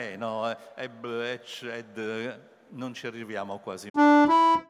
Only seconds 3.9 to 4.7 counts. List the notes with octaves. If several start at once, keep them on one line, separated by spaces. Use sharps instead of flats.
D4
E4